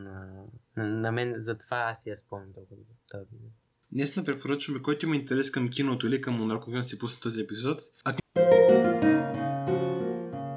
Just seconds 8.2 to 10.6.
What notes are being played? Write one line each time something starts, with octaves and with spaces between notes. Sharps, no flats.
F3 C5
A#4
A#3 F#4
F4
C#3 D#4
C#3 D#4
F3 F#4
A#3
C#3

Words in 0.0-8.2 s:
на, на мен затова аз я спомням толкова. Това Наистина препоръчваме, който има интерес към киното или към Монар, когато си пусне този епизод. Ако